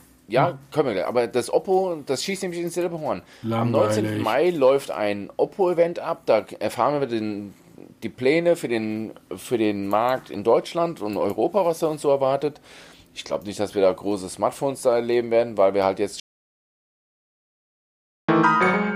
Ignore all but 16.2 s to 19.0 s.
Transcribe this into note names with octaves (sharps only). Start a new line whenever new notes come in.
D#3 E3 A3 E4
A#5 B5 D#6 F6 G6
G#1 F#3 C#7
G#3